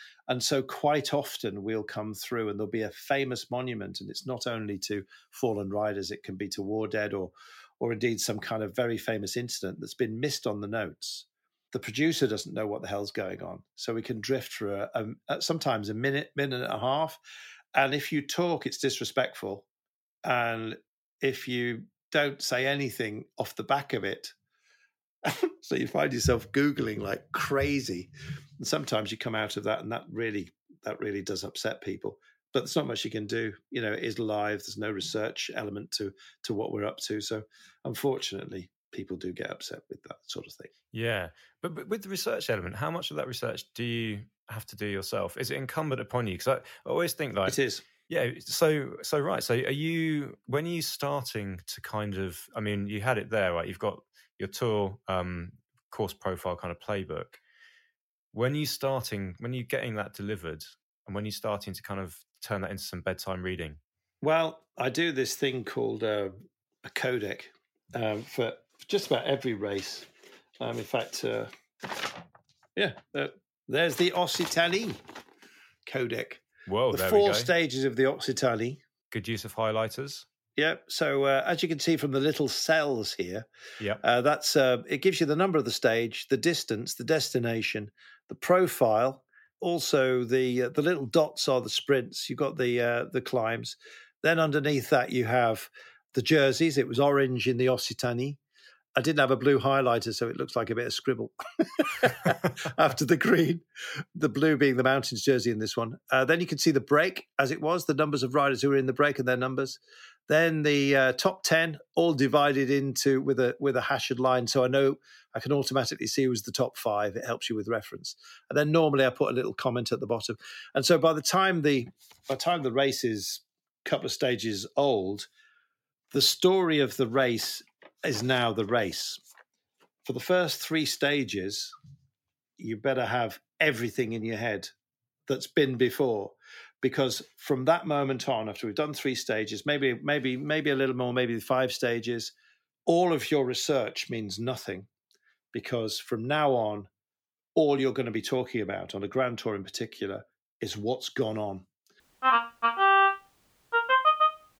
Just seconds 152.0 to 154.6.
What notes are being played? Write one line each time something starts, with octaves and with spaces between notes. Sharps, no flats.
C4
A#3
A#3
G4
A#4
C5
D#5
D#5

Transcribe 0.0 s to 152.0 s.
And so, quite often, we'll come through and there'll be a famous monument, and it's not only to fallen riders, it can be to war dead or or indeed some kind of very famous incident that's been missed on the notes. The producer doesn't know what the hell's going on. So we can drift for a, a, sometimes a minute, minute and a half. And if you talk, it's disrespectful. And if you don't say anything off the back of it, so you find yourself googling like crazy and sometimes you come out of that and that really that really does upset people but there's not much you can do. You know, it is live. There's no research element to to what we're up to. So, unfortunately, people do get upset with that sort of thing. Yeah, but, but with the research element, how much of that research do you have to do yourself? Is it incumbent upon you? Because I, I always think like it is. Yeah. So so right. So are you when are you starting to kind of? I mean, you had it there, right? You've got your tour um, course profile kind of playbook. When you starting, when you getting that delivered, and when you're starting to kind of turn that into some bedtime reading? Well, I do this thing called uh, a codec um, for just about every race. Um, in fact, uh, yeah, uh, there's the Occitanie codec. Whoa, the four stages of the Occitanie. Good use of highlighters. Yep. So uh, as you can see from the little cells here, yeah, uh, that's uh, it gives you the number of the stage, the distance, the destination, the profile, also the uh, the little dots are the sprints. You've got the uh, the climbs. Then underneath that you have the jerseys. It was orange in the Occitanie. I didn't have a blue highlighter, so it looks like a bit of scribble after the green. The blue being the mountains jersey in this one. Uh, then you can see the break as it was, the numbers of riders who were in the break and their numbers. Then the uh, top ten, all divided into with a with a hashed line, so I know I can automatically see who's the top five. It helps you with reference. And then normally I put a little comment at the bottom. And so by the time the by the time the race is a couple of stages old, the story of the race is now the race. For the first three stages, you better have everything in your head that's been before because from that moment on after we've done three stages maybe maybe maybe a little more maybe five stages all of your research means nothing because from now on all you're going to be talking about on a grand tour in particular is what's gone on